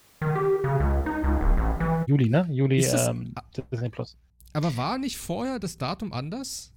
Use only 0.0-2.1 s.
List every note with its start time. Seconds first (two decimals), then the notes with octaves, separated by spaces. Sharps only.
0.22 D#3
0.36 G4
0.64 C#3
0.80 C#2
1.06 D#4
1.24 C#2
1.41 D1
1.57 A1
1.80 E3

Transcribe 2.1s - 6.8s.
Juli, ne? Juli Ist das- ähm, Disney Plus. Aber war nicht vorher das Datum anders?